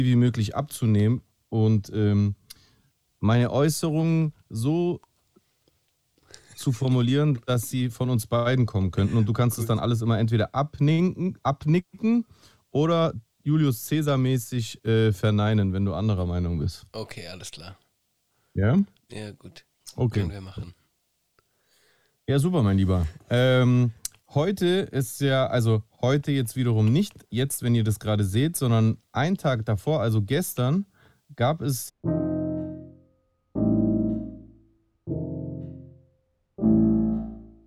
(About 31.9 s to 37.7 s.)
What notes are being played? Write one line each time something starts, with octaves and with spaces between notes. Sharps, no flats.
F2 C3 F3 C4 D#4
A1 A2 G3 C4 D#4
F2 C3 D#3
A1 A2 G3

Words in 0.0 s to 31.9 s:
wie möglich abzunehmen und ähm, meine Äußerungen so zu formulieren, dass sie von uns beiden kommen könnten. Und du kannst es dann alles immer entweder abnicken, abnicken oder Julius Caesar mäßig äh, verneinen, wenn du anderer Meinung bist. Okay, alles klar. Ja? Ja, gut. Okay. Können wir machen. Ja, super, mein Lieber. Ähm, heute ist ja, also heute jetzt wiederum nicht jetzt, wenn ihr das gerade seht, sondern ein Tag davor, also gestern, gab es